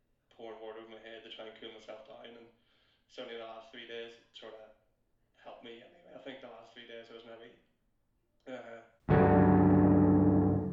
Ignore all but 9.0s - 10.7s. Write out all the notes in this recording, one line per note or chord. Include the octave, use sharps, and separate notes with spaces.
C#2 G2 D3 F#3